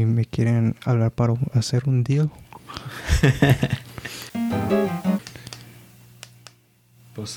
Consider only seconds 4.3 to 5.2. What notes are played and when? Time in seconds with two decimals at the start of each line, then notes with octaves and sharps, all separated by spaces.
4.35 A#3
4.50 F2 G#2 C3 A3 B3 G5
4.70 G#3 C#4 G4 C#5 E5
4.84 E3 F3 G5
5.04 F#3 G#3 D4 D#5